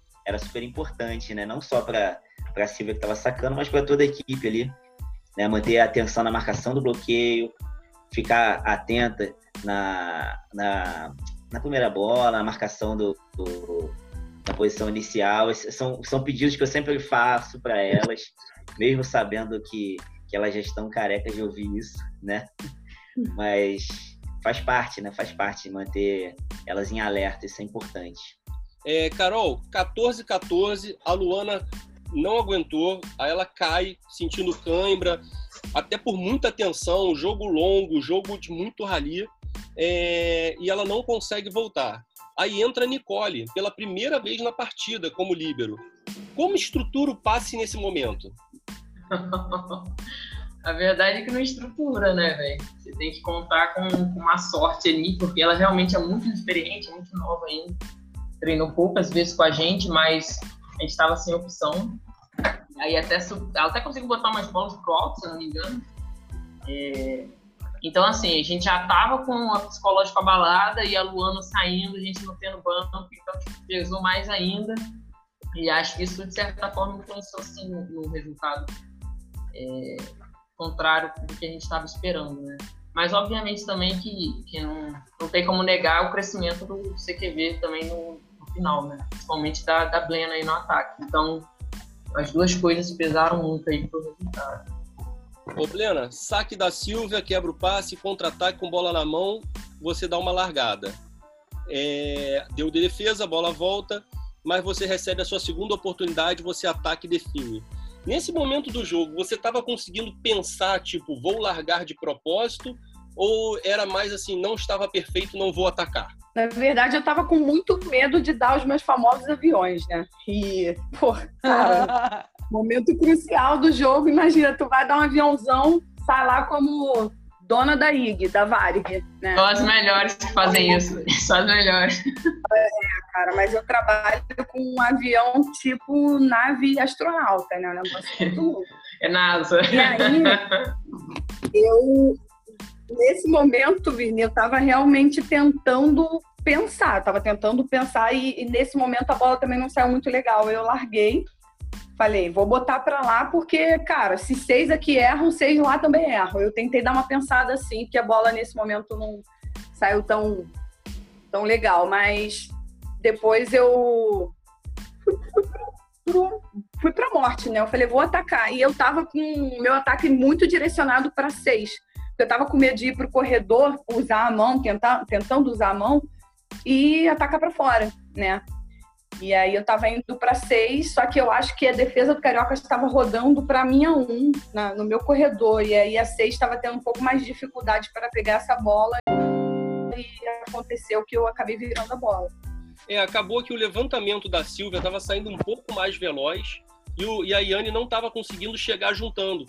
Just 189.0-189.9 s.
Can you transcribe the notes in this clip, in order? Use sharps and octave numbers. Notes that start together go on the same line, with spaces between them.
D3 G3 C4 F5